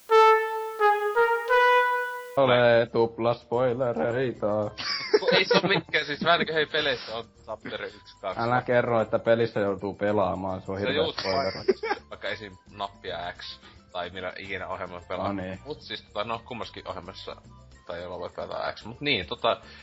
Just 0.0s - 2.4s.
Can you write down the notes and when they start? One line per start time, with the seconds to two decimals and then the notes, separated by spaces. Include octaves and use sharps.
0.11 A4
0.81 G#4
1.16 A#4
1.50 B4